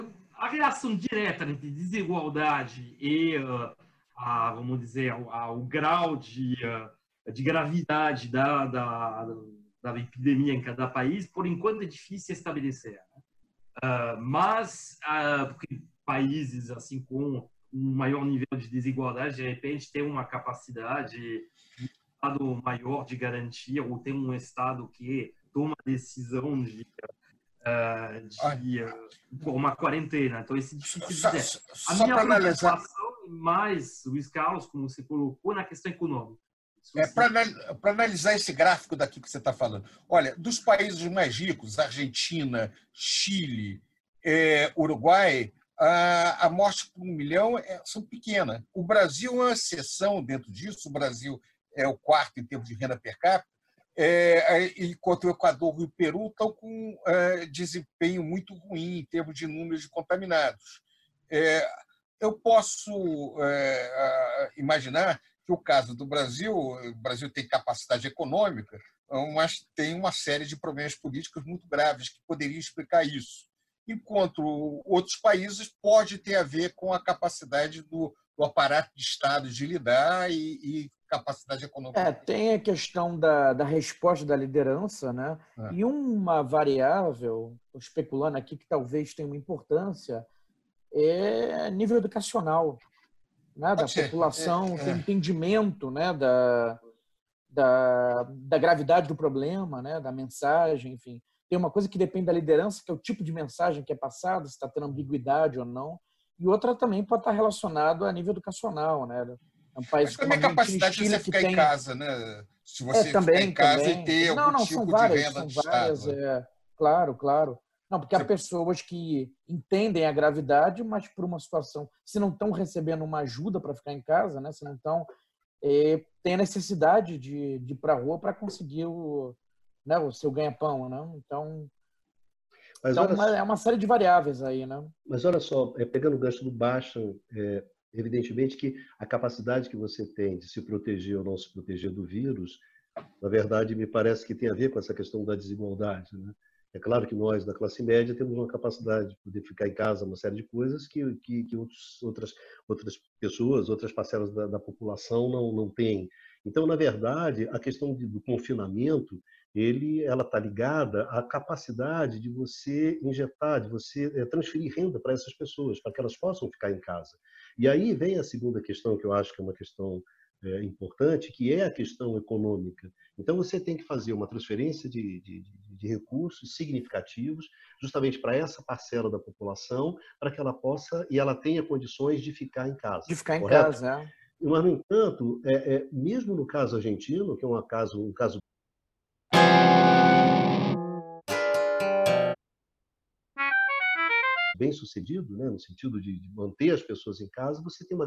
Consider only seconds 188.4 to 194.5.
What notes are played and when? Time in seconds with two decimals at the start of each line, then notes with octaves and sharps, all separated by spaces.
189.33 C#2 E3 F3 G3 C4 G#4 C5 F#5
191.28 D4 F4 G#4 A#4 B4
191.54 F4
191.80 G3
192.06 B2 F3
193.38 C#4
193.51 G5
193.69 C#5
193.80 F#5
193.96 E4
194.10 A#4
194.23 C5
194.37 F5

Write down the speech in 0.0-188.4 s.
A relação direta entre desigualdade e, uh, a, vamos dizer, o grau de, uh, de gravidade da, da, da, epidemia em cada país, por enquanto é difícil estabelecer. Né? Uh, mas, porque países assim com um maior nível de desigualdade, de repente ter uma capacidade, maior de garantia, ou ter um estado que toma decisão de, uh, de uh, uma quarentena. Então, esse difícil só, dizer. Só, A minha preocupação é mais, Luiz Carlos, como você colocou, na questão econômica. É, Para analisar esse gráfico daqui que você está falando. Olha, dos países mais ricos, Argentina, Chile, é, Uruguai, a, a morte por um milhão é, são pequenas. O Brasil é uma exceção dentro disso, o Brasil é o quarto em termos de renda per capita, é, enquanto o Equador e o Peru estão com é, desempenho muito ruim em termos de números de contaminados. É, eu posso é, imaginar que o caso do Brasil, o Brasil tem capacidade econômica, mas tem uma série de problemas políticos muito graves que poderiam explicar isso enquanto outros países pode ter a ver com a capacidade do, do aparato de Estado de lidar e, e capacidade econômica. É, tem a questão da, da resposta da liderança, né? É. E uma variável, estou especulando aqui que talvez tenha uma importância, é nível educacional, né? da população, é, é. entendimento né? da, da, da gravidade do problema, né? da mensagem, enfim. Tem uma coisa que depende da liderança, que é o tipo de mensagem que é passada, se está tendo ambiguidade ou não. E outra também pode estar relacionado a nível educacional, né? É um país Mas também a capacidade de você ficar tem... em casa, né? Se você é, também, ficar em casa também. e ter não, algum não, tipo várias, de renda são várias, é, Claro, claro. Não, porque há pessoas que entendem a gravidade, mas por uma situação, se não estão recebendo uma ajuda para ficar em casa, né? Se não estão, é, tem a necessidade de, de ir para a rua para conseguir o, né, o seu ganha-pão, né? Então, mas então uma, é uma série de variáveis aí, né? Mas olha só, é, pegando o gancho do Baixa, é, evidentemente que a capacidade que você tem de se proteger ou não se proteger do vírus, na verdade, me parece que tem a ver com essa questão da desigualdade, né? É claro que nós, da classe média, temos uma capacidade de poder ficar em casa, uma série de coisas que, que, que outros, outras, outras pessoas, outras parcelas da, da população não, não têm. Então, na verdade, a questão do confinamento, ele, ela está ligada à capacidade de você injetar, de você é, transferir renda para essas pessoas, para que elas possam ficar em casa. E aí vem a segunda questão, que eu acho que é uma questão é, importante, que é a questão econômica. Então, você tem que fazer uma transferência de, de, de recursos significativos, justamente para essa parcela da população, para que ela possa e ela tenha condições de ficar em casa. De ficar correto? em casa, é. Mas, no entanto, é, é, mesmo no caso argentino, que é um caso, um caso